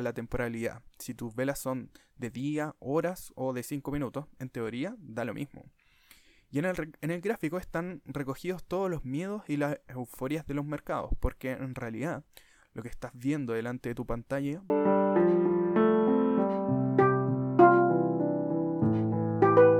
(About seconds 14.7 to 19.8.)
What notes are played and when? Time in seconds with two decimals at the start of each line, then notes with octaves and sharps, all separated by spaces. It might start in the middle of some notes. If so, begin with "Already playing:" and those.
Already playing: G3 D4 A4
14.85 G3
15.16 F3
15.45 F3
15.76 A3
16.08 C4
16.37 G3
16.68 C3
16.99 C3 G4
17.28 C3
17.59 G3 F4
17.90 E3
18.20 D4
18.50 E3
18.82 A2
19.12 E3
19.41 E3 G4
19.57 B4